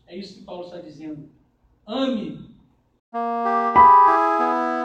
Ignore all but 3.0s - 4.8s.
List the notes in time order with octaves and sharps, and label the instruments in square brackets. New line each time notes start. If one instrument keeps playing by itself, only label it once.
[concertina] A#3
G4
[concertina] G#4 [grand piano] B5
[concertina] E4
B3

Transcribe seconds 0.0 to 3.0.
É isso que Paulo está dizendo. Ame